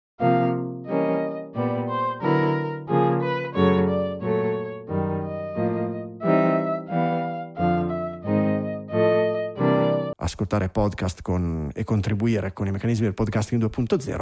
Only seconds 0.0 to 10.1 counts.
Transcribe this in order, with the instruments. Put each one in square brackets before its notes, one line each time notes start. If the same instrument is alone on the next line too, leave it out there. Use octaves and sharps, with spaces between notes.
[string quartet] C3 F3 A#3 [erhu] F5
[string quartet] E3 G3 A#3 C#4 [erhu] D#5
[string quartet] A#2 G3 B3 [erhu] D5
[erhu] C5
[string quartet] D3 F#3 B3 E4 [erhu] A#4
[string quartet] C#3 F3 A#3 [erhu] G#4
[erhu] B4
[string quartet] F#2 C#3 F#3 A3 [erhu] C#5
[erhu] D5
[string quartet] A#2 F#3 A3 [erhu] C#5
[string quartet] F#2 D#3 G3
[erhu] D#5
[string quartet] A2 F3 A#3
[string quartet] E3 G3 C4 D#4 [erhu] E5
[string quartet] E3 G3 B3 [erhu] F5
[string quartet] F2 D3 F3 [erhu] F5
[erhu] E5
[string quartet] G#2 D#3 G#3 C4 D#4 [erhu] D#5
[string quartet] A2 F3 A3 [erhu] D#5
[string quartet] C3 E3 G3 A#3 D4 [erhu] D5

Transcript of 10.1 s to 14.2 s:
ascoltare podcast con, e contribuire con i meccanismi del podcasting 2.0